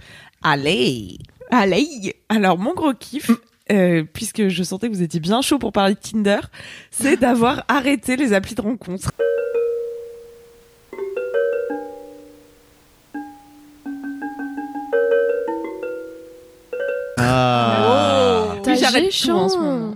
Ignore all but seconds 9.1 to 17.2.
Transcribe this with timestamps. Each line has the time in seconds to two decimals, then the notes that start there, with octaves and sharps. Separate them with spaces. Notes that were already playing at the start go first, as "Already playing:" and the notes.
9.19 A#4 C#5
9.38 B4
9.55 A#4
10.93 F#4
10.98 G4
11.17 B4
11.34 A#4 C#5
11.53 B4
11.70 D4
13.14 D4
13.86 C#4
14.03 C#4
14.22 D4
14.39 C#4
14.57 D4
14.75 D4
14.93 A#4 C#5
15.11 A#4 C#5
15.29 B4
15.48 E4
15.64 F#4
15.83 B4
16.73 B4
16.80 C#5
16.88 B4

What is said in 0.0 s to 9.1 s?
Allez. Allez. Alors mon gros kiff, euh, puisque je sentais que vous étiez bien chaud pour parler de Tinder, c'est d'avoir arrêté les applis de rencontre.